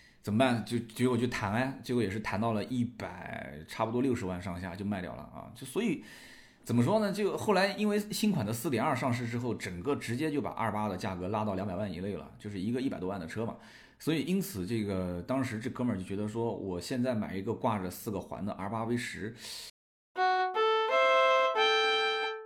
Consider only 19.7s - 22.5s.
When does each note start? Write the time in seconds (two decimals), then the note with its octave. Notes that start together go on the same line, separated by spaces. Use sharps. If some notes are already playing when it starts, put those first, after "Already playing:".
20.17 F#4
20.55 A4
20.90 C5 E5
21.56 A4 G5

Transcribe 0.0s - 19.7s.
怎么办？就结果就谈哎，结果也是谈到了一百，差不多六十万上下就卖掉了啊！就所以怎么说呢？就后来因为新款的四点二上市之后，整个直接就把二八的价格拉到两百万以内了，就是一个一百多万的车嘛。所以因此这个当时这哥们儿就觉得说，我现在买一个挂着四个环的 R 八 V 十，